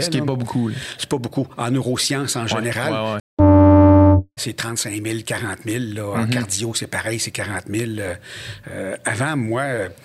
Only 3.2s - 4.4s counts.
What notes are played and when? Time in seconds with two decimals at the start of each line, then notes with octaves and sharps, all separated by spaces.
3.39 F#2 D4